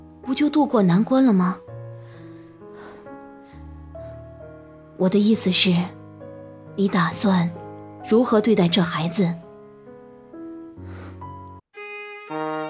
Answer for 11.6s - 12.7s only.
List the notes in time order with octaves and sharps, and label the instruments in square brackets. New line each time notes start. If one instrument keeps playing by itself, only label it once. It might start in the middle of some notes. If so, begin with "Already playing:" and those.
[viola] G#4
[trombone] D#3 [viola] A#4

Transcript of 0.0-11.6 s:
不就渡过难关了吗？我的意思是，你打算如何对待这孩子？